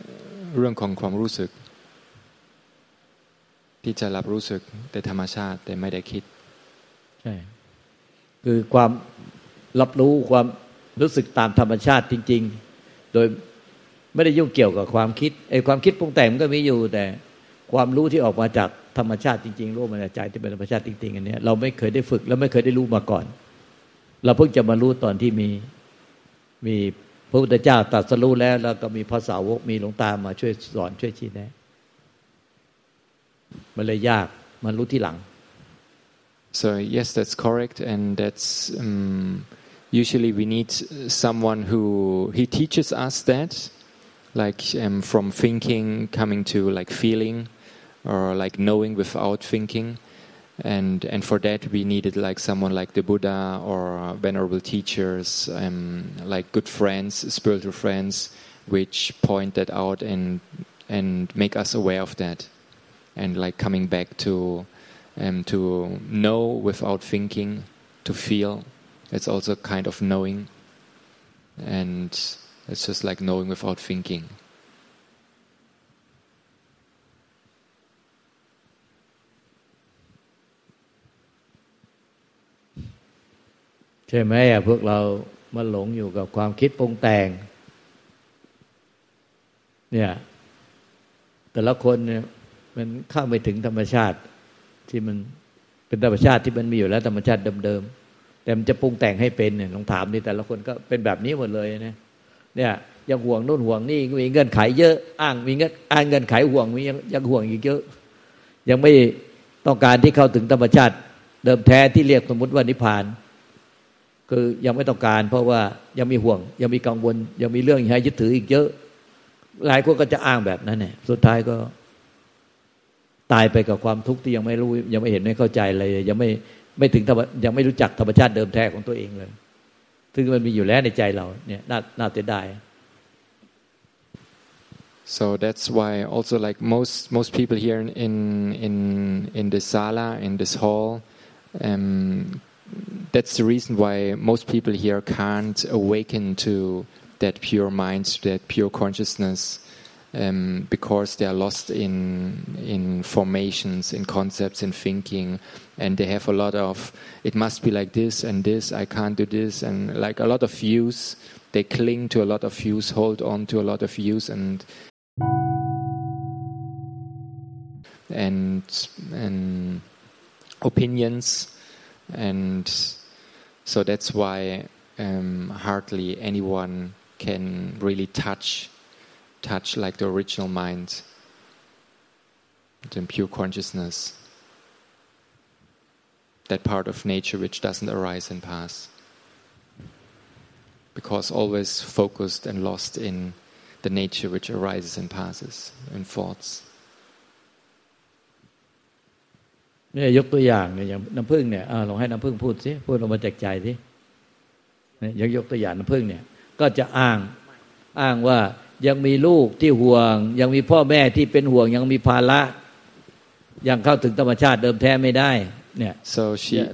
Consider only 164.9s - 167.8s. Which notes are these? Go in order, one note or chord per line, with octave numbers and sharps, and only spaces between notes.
G2 A#2 C#3 E4 F#5 B5